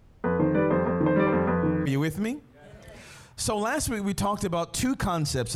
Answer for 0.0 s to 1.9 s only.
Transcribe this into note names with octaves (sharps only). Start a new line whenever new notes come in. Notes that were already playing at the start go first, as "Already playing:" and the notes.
F2 B4
D#3 C5
G3 B4 D5
F2 C5
F2 C5
D#3
C5
G3 D5
C5
F2
F2 B4
D#3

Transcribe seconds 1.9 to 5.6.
you with me? So last week we talked about two concepts,